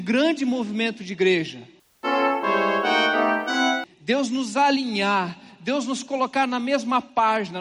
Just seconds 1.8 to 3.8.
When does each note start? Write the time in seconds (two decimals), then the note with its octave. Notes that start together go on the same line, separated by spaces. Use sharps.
2.04 B3 C#4 F4 A4
2.43 G3 G#3 E4 C5 C#5
2.83 A3 A#3 D#4 F#4 F#5 G5
3.13 A3 B3 D#4 G4
3.47 C4 E4 F#5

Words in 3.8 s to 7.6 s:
Deus nos alinhar Deus nos colocar na mesma página,